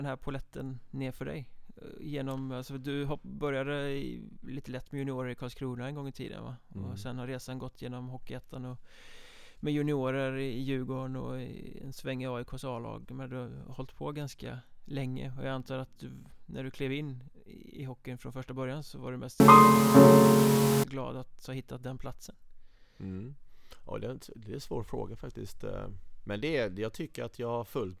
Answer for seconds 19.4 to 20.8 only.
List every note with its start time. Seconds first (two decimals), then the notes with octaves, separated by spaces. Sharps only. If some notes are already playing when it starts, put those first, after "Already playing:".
Already playing: C#3 F#3 A3
19.48 C6 D#6
19.94 C#3 F#3 A3